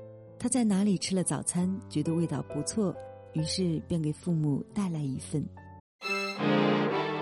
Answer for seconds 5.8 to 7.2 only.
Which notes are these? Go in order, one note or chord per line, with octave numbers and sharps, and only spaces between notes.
G3 E6 C7
D3 F3 G#3 A#3 C4
D#3 G3 E4 F#4 A4